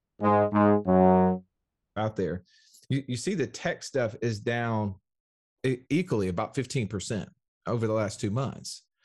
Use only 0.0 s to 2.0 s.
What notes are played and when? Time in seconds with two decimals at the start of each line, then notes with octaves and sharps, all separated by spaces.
0.21 G#2 G#3
0.52 G#2 G#3
0.85 F#2 F#3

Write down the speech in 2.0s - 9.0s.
out there. You, you see the tech stuff is down equally about 15% over the last two months.